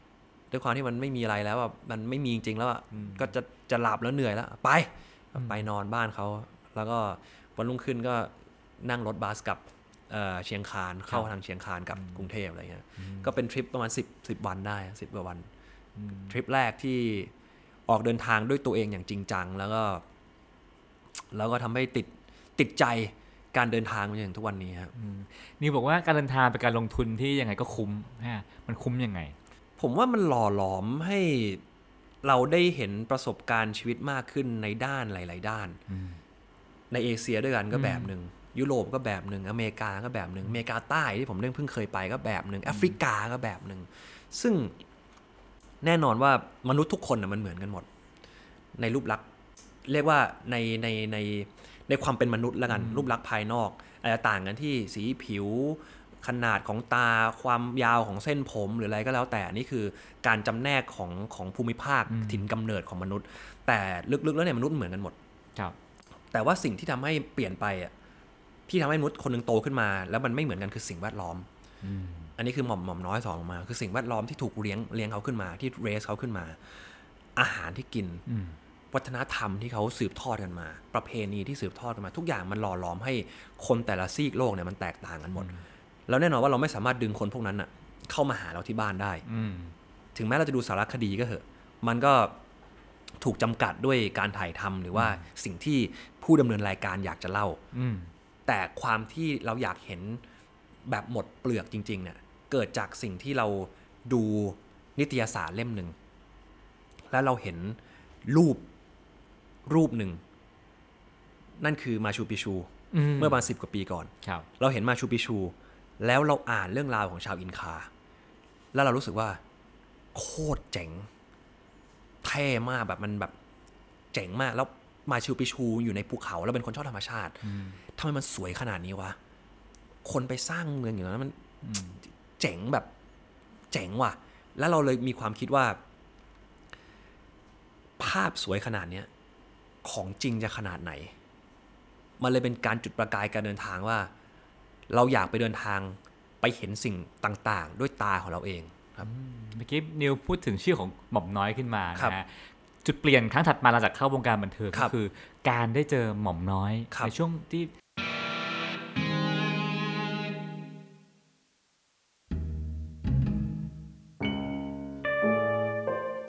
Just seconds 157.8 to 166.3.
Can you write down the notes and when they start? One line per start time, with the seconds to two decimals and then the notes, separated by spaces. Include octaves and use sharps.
157.98 E3 G3 A#3
158.96 D#3 G3 G#3 C4
162.31 D#2
163.04 C2 G#2
163.22 D#3 G#3
164.20 C#2 C#7 F#7
165.05 D5
165.22 A2 G#4
165.87 C5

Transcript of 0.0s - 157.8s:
ด้วยความที่มันไม่มีอะไรแล้วแบบมันไม่มีจริงๆแล้วอะก็จะจะหลับแล้วเหนื่อยแล้วไปไปนอนบ้านเขาแล้วก็วันรุ่งขึ้นก็นั่งรถบัสกลับเอ่อเชียงคานเข้าทางเชียงคานกลับกรุงเทพอะไรเงี้ยก็เป็นทริปประมาณสิบสิบวันได้สิบกว่าวันทริปแรกที่ออกเดินทางด้วยตัวเองอย่างจริงจัง แล้วก็แล้วก็ทำให้ติดติดใจการเดินทางมาจนถึงทุกวันนี้ครับนิวบอกว่าการเดินทางเป็นการลงทุนที่ยังไงก็คุ้มฮะมันคุ้มยังไงผมว่ามันหล่อหลอมให้เราได้เห็นประสบการณ์ชีวิตมากขึ้นในด้านหลาย ๆ ด้านในเอเชียด้วยกันก็แบบหนึ่งยุโรปก็แบบหนึ่งอเมริกาก็แบบหนึ่งอเมริกาใต้ที่ผมเพิ่งเคยไปก็แบบหนึ่งแอฟริกาก็แบบหนึ่งซึ่งแน่นอนว่ามนุษย์ทุกคนนะมันเหมือนกันหมดในรูปลักษณ์เรียกว่าในในในในความเป็นมนุษย์แล้วกัน รูปลักษณ์ภายนอกอาจจะต่างกันที่สีผิวขนาดของตาความยาวของเส้นผมหรืออะไรก็แล้วแต่นี่คือการจำแนกของของภูมิภาคถิ่นกำเนิดของมนุษย์แต่ลึกๆแล้วเนี่ยมนุษย์เหมือนกันหมดครับแต่ว่าสิ่งที่ทำให้เปลี่ยนไปอะที่ทำให้มนุษย์คนหนึ่งโตขึ้นมา แล้วมันไม่เหมือนกันคือสิ่งแวดล้อมอันนี้คือหม่อมหม่อมน้อยสอนลงมา คือสิ่งแวดล้อมที่ถูกเลี้ยงเลี้ยงเขาขึ้นมา ที่เรสเขาขึ้นมาอาหารที่กินอืมวัฒนธรรมที่เขาสืบทอดกันมา ประเพณีที่สืบทอดกันมา ทุกอย่างมันหล่อหลอมให้คนแต่ละซีกโลกเนี่ยมันแตกต่างกันหมดแล้วแน่นอนว่าเราไม่สามารถดึงคนพวกนั้นอะเข้ามาหาเราที่บ้านได้อืมถึงแม้เราจะดูสารคดีก็เหอะมันก็ถูกจำกัดด้วยการถ่ายทำหรือว่าสิ่งที่ผู้ดำเนินรายการอยากจะเล่าอืมแต่ความที่เราอยากเห็นแบบหมดเปลือกจริง ๆ เนี่ยเกิดจากสิ่งที่เราดูนิตยสารเล่มหนึ่งแล้วเราเห็นรูปรูปหนึ่งนั่นคือมาชูปิชูอืมเมื่อประมาณสิบกว่าปีก่อนครับเราเห็นมาชูปิชูแล้วเราอ่านเรื่องราวของชาวอินคาแล้วเรารู้สึกว่าโคตรเจ๋งเท่มากแบบมันแบบเจ๋งมาก แล้วมาชูปิชูอยู่ในภูเขา แล้วเป็นคนชอบธรรมชาติทำไมมันสวยขนาดนี้วะคนไปสร้างเมืองอย่างนั้นมันเจ๋งแบบเจ๋งว่ะแล้วเราเลยมีความคิดว่าภาพสวยขนาดเนี้ยของจริงจะขนาดไหนมันเลยเป็นการจุดประกายการเดินทางว่าเราอยากไปเดินทางไปเห็นสิ่งต่างๆ ด้วยตาของเราเองครับเมื่อกี้นิวพูดถึงชื่อของหม่อมน้อยขึ้นมาครับนะฮะจุดเปลี่ยนครั้งถัดมาหลังจากเข้าวงการบันเทิงครัก็บคือการได้เจอหม่อมน้อยครับในช่วงที่